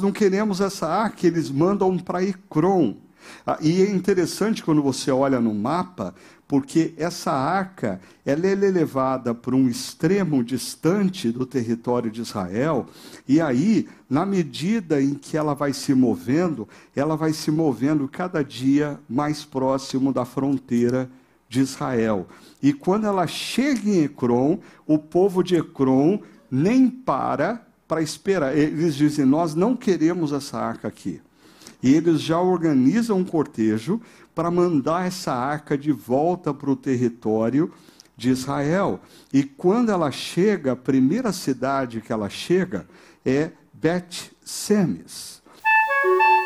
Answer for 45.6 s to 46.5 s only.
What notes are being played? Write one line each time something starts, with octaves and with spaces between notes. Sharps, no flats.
A5
C#5
F#4
A5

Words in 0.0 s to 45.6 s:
não queremos essa arca. Eles mandam para Icron. Ah, e é interessante quando você olha no mapa, porque essa arca ela é levada para um extremo distante do território de Israel, e aí, na medida em que ela vai se movendo, ela vai se movendo cada dia mais próximo da fronteira de Israel. E quando ela chega em Ecrom, o povo de Ecrom nem para para esperar. Eles dizem: Nós não queremos essa arca aqui. E eles já organizam um cortejo para mandar essa arca de volta para o território de Israel. E quando ela chega, a primeira cidade que ela chega é Bet-Semes.